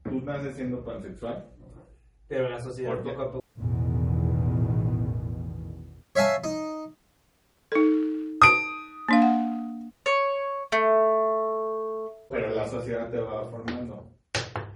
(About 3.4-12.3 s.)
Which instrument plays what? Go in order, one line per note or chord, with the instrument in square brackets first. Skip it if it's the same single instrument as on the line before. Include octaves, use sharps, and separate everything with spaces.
[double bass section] A1 E2 B2 D#3
[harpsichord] C#5 E5 F5 G#5 A5
D#4
[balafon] D#4 A4
[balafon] A5 [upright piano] D#6 D7
[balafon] A#3 D4 F5
F#5
[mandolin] C#5
A3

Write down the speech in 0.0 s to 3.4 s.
Tú naces siendo pansexual. Pero la sociedad poco a poco.